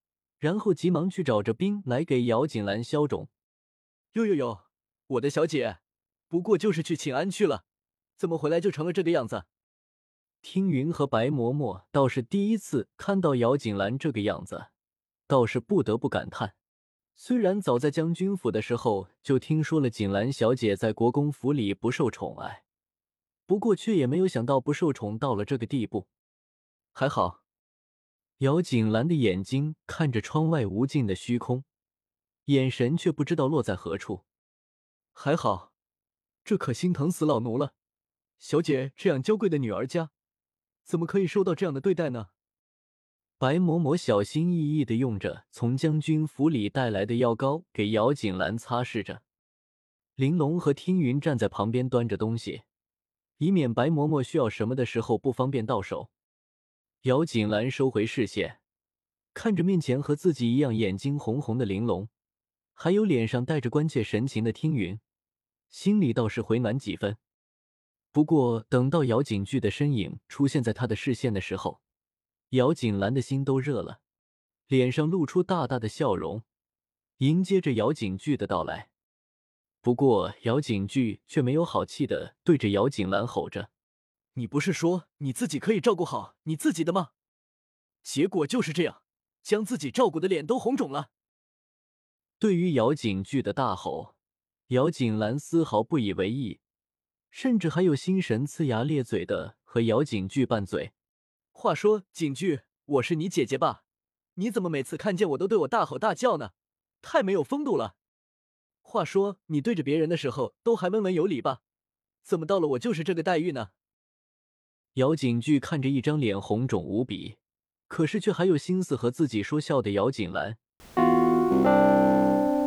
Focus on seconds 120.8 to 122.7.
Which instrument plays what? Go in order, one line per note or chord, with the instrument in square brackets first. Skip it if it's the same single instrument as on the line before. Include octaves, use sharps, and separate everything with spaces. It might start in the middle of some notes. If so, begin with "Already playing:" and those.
[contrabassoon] E2 [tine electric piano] F4 F#4
[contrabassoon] C2
[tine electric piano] C4 D4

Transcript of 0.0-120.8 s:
然后急忙去找着冰来给姚锦兰消肿。哟哟哟，我的小姐，不过就是去请安去了，怎么回来就成了这个样子？听云和白嬷嬷倒是第一次看到姚锦兰这个样子，倒是不得不感叹。虽然早在将军府的时候就听说了锦兰小姐在国公府里不受宠爱，不过却也没有想到不受宠到了这个地步。还好，姚锦兰的眼睛看着窗外无尽的虚空，眼神却不知道落在何处。还好，这可心疼死老奴了。小姐这样娇贵的女儿家。怎么可以受到这样的对待呢？白嬷嬷小心翼翼的用着从将军府里带来的药膏给姚锦兰擦拭着。玲珑和听云站在旁边端着东西，以免白嬷嬷需要什么的时候不方便到手。姚锦兰收回视线，看着面前和自己一样眼睛红红的玲珑，还有脸上带着关切神情的听云，心里倒是回暖几分。不过，等到姚景巨的身影出现在他的视线的时候，姚锦兰的心都热了，脸上露出大大的笑容，迎接着姚景巨的到来。不过，姚景巨却没有好气的对着姚景兰吼着：“你不是说你自己可以照顾好你自己的吗？结果就是这样，将自己照顾的脸都红肿了。”对于姚景巨的大吼，姚景兰丝毫不以为意。甚至还有心神呲牙咧嘴的和姚景巨拌嘴。话说，景巨，我是你姐姐吧？你怎么每次看见我都对我大吼大叫呢？太没有风度了。话说，你对着别人的时候都还温文有礼吧？怎么到了我就是这个待遇呢？姚景巨看着一张脸红肿无比，可是却还有心思和自己说笑的姚景兰，